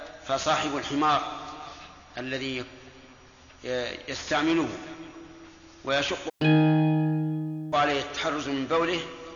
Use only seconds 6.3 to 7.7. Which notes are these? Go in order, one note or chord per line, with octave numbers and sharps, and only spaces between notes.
D#3 G#5